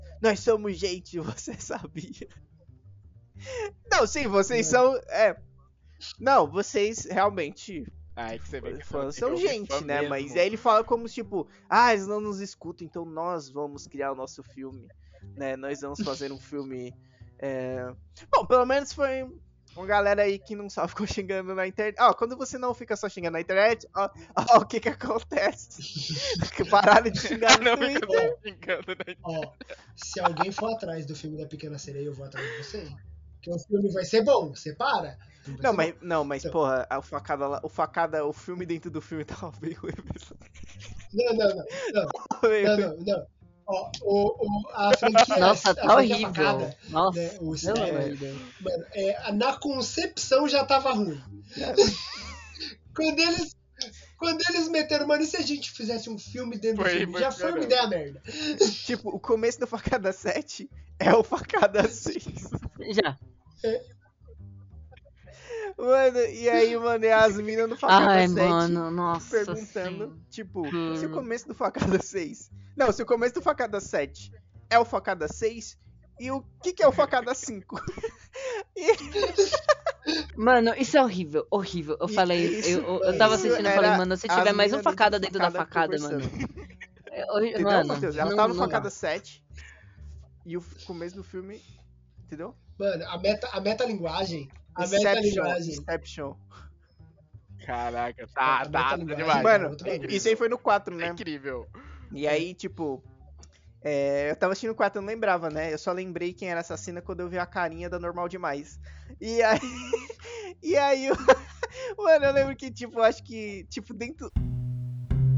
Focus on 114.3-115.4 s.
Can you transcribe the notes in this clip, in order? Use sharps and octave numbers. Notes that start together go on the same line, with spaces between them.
B2
C3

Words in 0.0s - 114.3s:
Nós somos gente, você sabia? Não, sim, vocês são. É. Não, vocês realmente. Ai, que você vê que Fãs tem são gente, fã né? mesmo. Mas aí ele fala como tipo, ah, eles não nos escutam, então nós vamos criar o nosso filme, né? Nós vamos fazer um filme. é, Bom, pelo menos foi uma galera aí que não só ficou xingando na internet. Ó, quando você não fica só xingando na internet, ó, ó o que que acontece. que pararam de xingar no Não, Twitter. fica xingando? Ó, se alguém for atrás do filme da Pequena Sereia, eu vou atrás de você. Que o filme vai ser bom. Você para. Não, ser mas, não, mas Então. porra, o facada o facada, o filme dentro do filme tava bem ruim. Não, não, não. Não, não, não. não. Ó, o, o, a franquia. Nossa, a tá horrível. Facada, Nossa, né, o cinema, Deus. mano, é, na concepção já tava ruim. Quando eles. Quando eles meteram, mano, e se a gente fizesse um filme dentro do Foi- filme? foi Já foi uma ideia merda. Tipo, o começo do facada 7 é o facada 6. Já. Mano, e aí, mano, e as minas do facada Ai, 7 mano, nossa. perguntando, sim. tipo, Hum. se o começo do facada 6. Não, se o começo do facada 7 é o facada 6, e o que, que é o facada 5? Mano, isso é horrível, horrível. Eu falei, isso- eu, eu, eu tava assistindo e falei, mano, se tiver mais um dentro facada dentro da facada, mano. É horrível, Entendeu, mano, Matheus? Ela não- tava no facada dá. 7 e o começo do filme. Entendeu? Mano, a, meta, a metalinguagem. A Inception. metalinguagem. Inception. Caraca, tá, tá, tá demais. Mano, isso aí foi no 4, É né? incrível. E aí, tipo. É, eu tava assistindo o 4, eu não lembrava, né? Eu só lembrei quem era assassina quando eu vi a carinha da Normal Demais. E aí. e aí. eu- Mano, eu lembro que, tipo, acho que. Tipo, dentro.